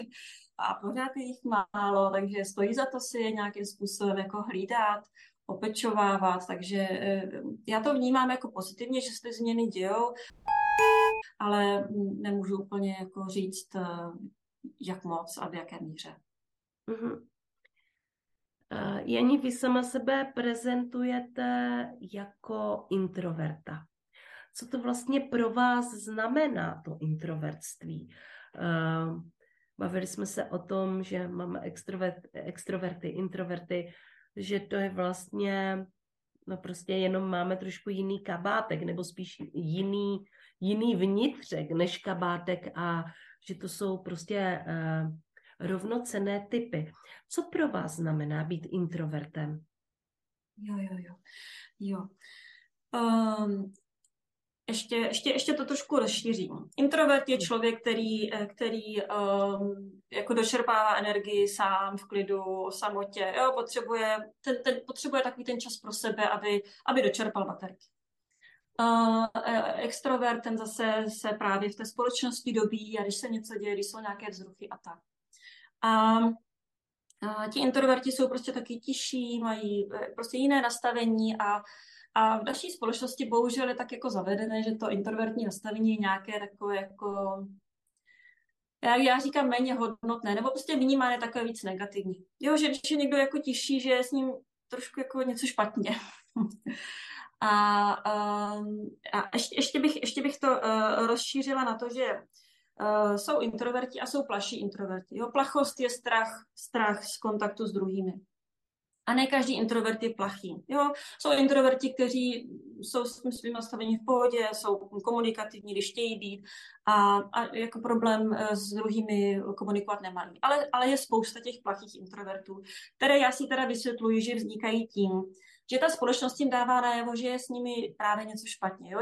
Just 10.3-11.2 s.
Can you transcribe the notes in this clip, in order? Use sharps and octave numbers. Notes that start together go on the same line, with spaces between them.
G#5 A5
A4 B5 D#7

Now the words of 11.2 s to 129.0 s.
ale nemůžu úplně jako říct, eh, jak moc a v jaké míře. Mm-hmm. Jani, vy sama sebe prezentujete jako introverta. Co to vlastně pro vás znamená, to introvertství? Bavili jsme se o tom, že máme extrovert, extroverty, introverty, že to je vlastně, no prostě jenom máme trošku jiný kabátek, nebo spíš jiný, jiný vnitřek než kabátek a že to jsou prostě uh, rovnocené typy. Co pro vás znamená být introvertem? Jo, jo, jo. jo. Um, ještě, ještě, ještě to trošku rozšířím. Introvert je člověk, který, eh, který um, jako dočerpává energii sám v klidu, o samotě. Jo, potřebuje, ten, ten, potřebuje takový ten čas pro sebe, aby, aby dočerpal baterky. Uh, extrovert, ten zase se právě v té společnosti dobí a když se něco děje, když jsou nějaké vzruchy a tak. A a ti introverti jsou prostě taky tiší, mají prostě jiné nastavení a a v naší společnosti bohužel je tak jako zavedené, že to introvertní nastavení je nějaké takové jako, já, já říkám méně hodnotné, nebo prostě vnímáme takové víc negativní. Jo, že když je někdo jako tiší, že je s ním trošku jako něco špatně. a, a, a ještě, ještě, bych, ještě bych to uh, rozšířila na to, že uh, jsou introverti a jsou plaší introverti. Jo, plachost je strach, strach z kontaktu s druhými. A ne každý introvert je plachý. Jo? Jsou introverti, kteří jsou s tím svým nastavením v pohodě, jsou komunikativní, když chtějí být a, a jako problém eh, s druhými komunikovat nemají. Ale, ale je spousta těch plachých introvertů, které já si teda vysvětluji, že vznikají tím, že ta společnost jim dává najevo, že je s nimi právě něco špatně, jo?